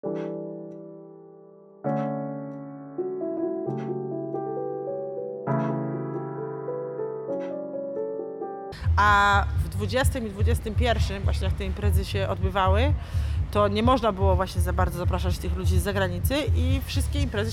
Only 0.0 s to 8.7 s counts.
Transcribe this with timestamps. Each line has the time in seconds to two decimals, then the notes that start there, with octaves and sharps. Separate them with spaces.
0.03 E3 G3 D4 A4
1.84 D3 A3 C#4 A4
2.98 F#4
3.21 E4
3.37 E4
3.43 F#4
3.66 C#3 F#3 A3 G4
3.88 F#4
4.11 E4
4.34 G4
4.46 A4
4.56 B4
4.87 C#5
5.17 B4
5.47 C#3 E3 A3 E4 A4
5.70 G4
5.93 F#4
6.15 G4
6.38 A4
6.68 B4
6.98 A4
7.28 F#3 C#4 E4 C#5
7.51 D5
7.73 C#5
7.96 A4
8.19 G4
8.41 G4